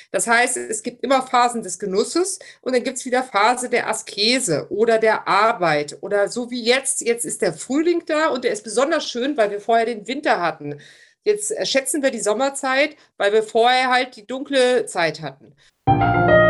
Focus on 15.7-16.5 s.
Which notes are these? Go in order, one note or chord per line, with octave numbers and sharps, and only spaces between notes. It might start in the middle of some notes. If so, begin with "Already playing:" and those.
A#1 G5
F5
F3 F5
D#5